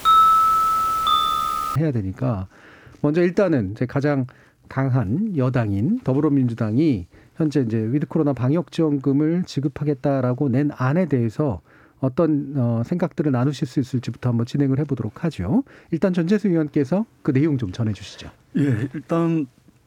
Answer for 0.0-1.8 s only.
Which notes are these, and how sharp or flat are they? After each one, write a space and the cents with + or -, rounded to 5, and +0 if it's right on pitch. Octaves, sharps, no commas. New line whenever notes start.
E6 -15
D#6 -10